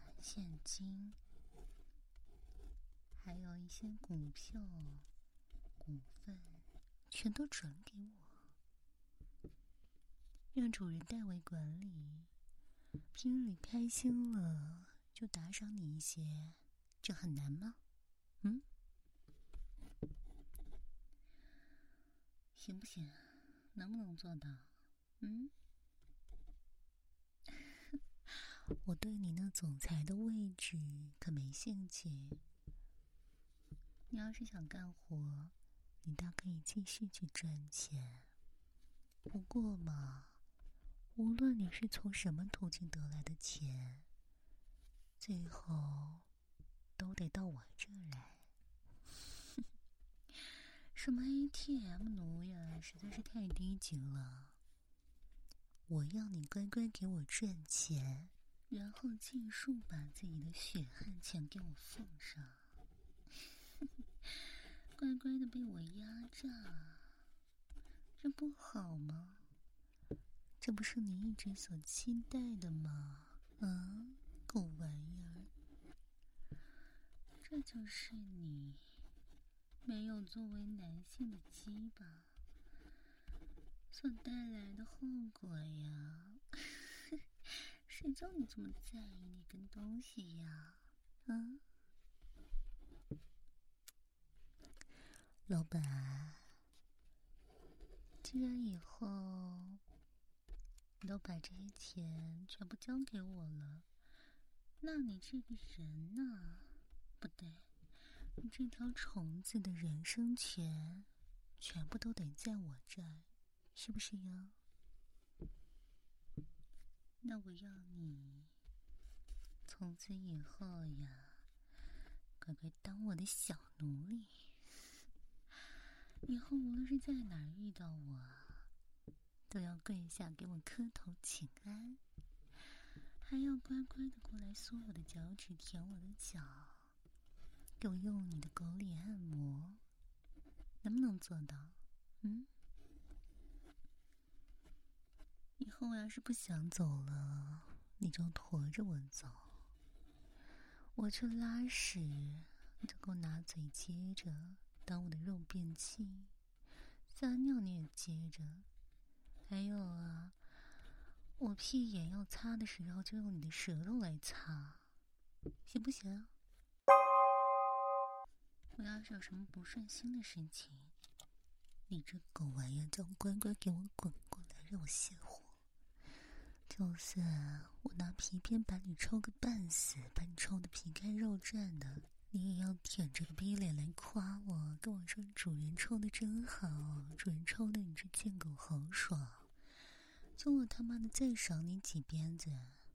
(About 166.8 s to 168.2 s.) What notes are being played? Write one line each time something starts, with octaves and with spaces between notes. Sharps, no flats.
C#5 G5 C6 D#6